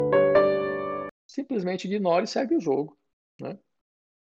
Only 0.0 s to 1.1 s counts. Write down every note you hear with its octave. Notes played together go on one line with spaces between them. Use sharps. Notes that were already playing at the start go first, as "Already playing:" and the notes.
Already playing: D2 D3 B4
G3 C#5
G3 D5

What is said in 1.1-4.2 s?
simplesmente ignore e segue o jogo, né?